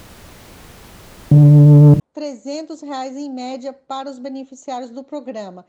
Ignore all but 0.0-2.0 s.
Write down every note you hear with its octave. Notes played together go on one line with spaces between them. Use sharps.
D3